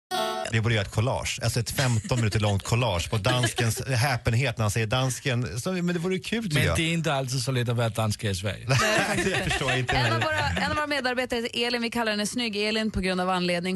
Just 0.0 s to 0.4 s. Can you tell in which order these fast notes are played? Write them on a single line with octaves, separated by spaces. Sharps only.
F#4 F4 A3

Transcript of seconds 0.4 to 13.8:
Vi borde göra ett collage, alltså ett 15 minuter långt collage på danskens häpenhet när han säger dansken. Så, men det vore kul tycker Men det är inte alltid så lätt att vara danska i Sverige. det förstår jag inte En av, våra, en av våra medarbetare Elin. Vi kallar henne Snygg-Elin på grund av anledning.